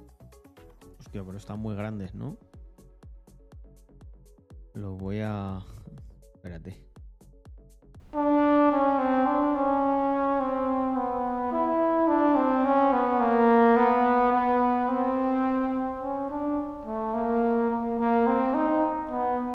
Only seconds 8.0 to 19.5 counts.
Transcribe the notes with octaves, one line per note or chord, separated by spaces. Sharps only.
D4
C#4
C4
D4
C#4
C4
B3
E4
D4
C4
C#4
B3
A#3
B3
B3
C4
C#4
D4
A3
A#3
A#3
A#3
C4
D#4
B3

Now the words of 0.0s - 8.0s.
Hostia, pero están muy grandes, ¿no? Los voy a. Espérate.